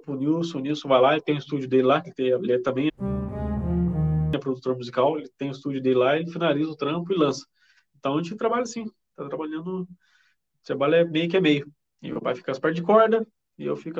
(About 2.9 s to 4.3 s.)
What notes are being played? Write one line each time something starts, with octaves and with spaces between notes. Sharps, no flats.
D2 C3 G3
D2 C3 G#3
D#2 F3
D#2 D#3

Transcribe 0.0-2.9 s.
pro Nilson, o Nilson vai lá, ele tem o estúdio dele lá, que tem, ele é também